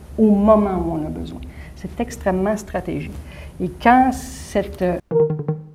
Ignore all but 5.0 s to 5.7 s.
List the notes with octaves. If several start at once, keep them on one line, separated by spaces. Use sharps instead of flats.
D3 E3 A#4
D#3
D#3
D3
D#3